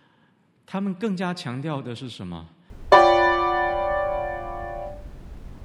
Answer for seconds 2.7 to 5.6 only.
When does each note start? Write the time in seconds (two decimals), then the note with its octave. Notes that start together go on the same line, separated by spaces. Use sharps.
2.92 F4 C#5 D5 F#5 G5 B5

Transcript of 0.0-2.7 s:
他们更加强调的是什么？